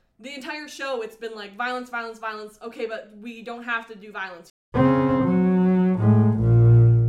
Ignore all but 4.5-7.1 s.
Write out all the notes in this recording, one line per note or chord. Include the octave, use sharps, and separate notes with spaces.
C#3 C4
F#3
A2 G#3
A#1 A#2